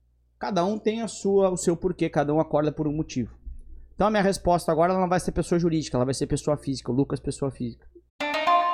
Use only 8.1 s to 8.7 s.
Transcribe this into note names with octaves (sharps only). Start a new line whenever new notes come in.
D4
D#4
F4